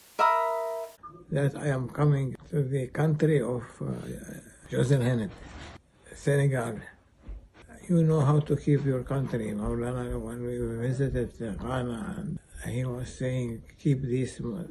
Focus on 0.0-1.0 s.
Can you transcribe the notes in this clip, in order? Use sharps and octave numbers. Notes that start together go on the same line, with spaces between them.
A#4 E5 B5 D#6